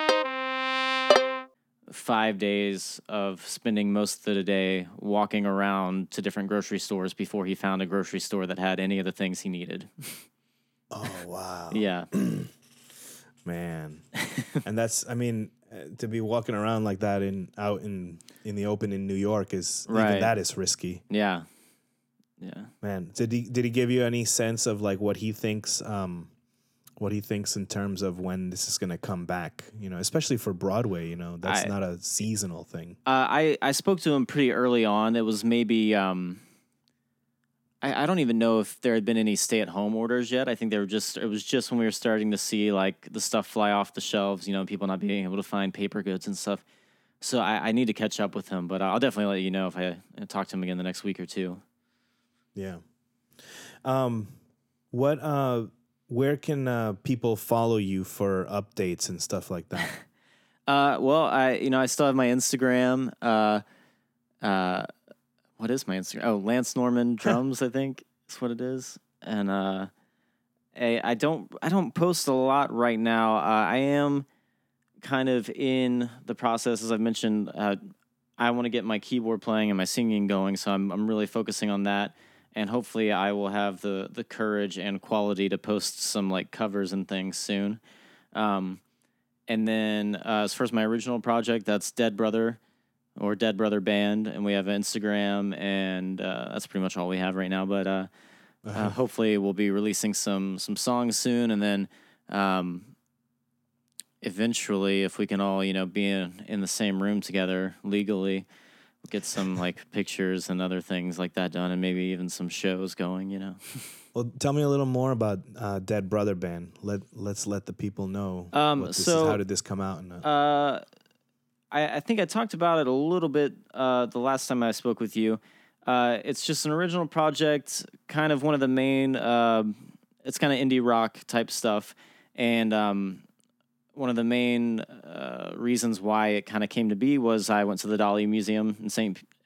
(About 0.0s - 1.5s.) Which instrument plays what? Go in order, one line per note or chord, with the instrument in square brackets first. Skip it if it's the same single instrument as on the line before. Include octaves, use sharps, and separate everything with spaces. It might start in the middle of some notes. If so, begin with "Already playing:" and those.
Already playing: [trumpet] D#4
[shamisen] C5
[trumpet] C4
[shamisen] D5
C5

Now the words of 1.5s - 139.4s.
five days of spending most of the day walking around to different grocery stores before he found a grocery store that had any of the things he needed. Oh wow! yeah, man, and that's I mean uh, to be walking around like that in out in in the open in New York is right. even that is risky. Yeah, yeah. Man, did he did he give you any sense of like what he thinks um what he thinks in terms of when this is going to come back? You know, especially for Broadway. You know, that's I, not a seasonal thing. Uh, I I spoke to him pretty early on. It was maybe um I, I don't even know if there had been any stay at home orders yet. I think they were just it was just when we were starting to see like the stuff fly off the shelves, you know, people not being able to find paper goods and stuff. So I, I need to catch up with him, but I'll definitely let you know if I talk to him again the next week or two. Yeah. Um, what uh, where can uh, people follow you for updates and stuff like that? uh, well, I you know I still have my Instagram. Uh, uh, what is my Instagram? Oh, Lance Norman drums, I think is what it is. And uh, I, I don't I don't post a lot right now. Uh, I am kind of in the process, as I've mentioned. Uh, I want to get my keyboard playing and my singing going, so I'm I'm really focusing on that. And hopefully, I will have the the courage and quality to post some like covers and things soon. Um, and then uh, as far as my original project, that's Dead Brother or Dead Brother Band, and we have Instagram, and uh, that's pretty much all we have right now. But uh, uh, uh-huh. hopefully, we'll be releasing some some songs soon, and then um, eventually, if we can all, you know, be in, in the same room together legally, get some like pictures and other things like that done, and maybe even some shows going. You know. Well, tell me a little more about uh, Dead Brother Band. Let Let's let the people know. Um, what this so- is. how did this come out? And, uh, Uh, I, I think I talked about it a little bit uh, the last time I spoke with you. Uh, it's just an original project, kind of one of the main. Uh, it's kind of indie rock type stuff, and um, one of the main uh, reasons why it kind of came to be was I went to the Dali Museum in Saint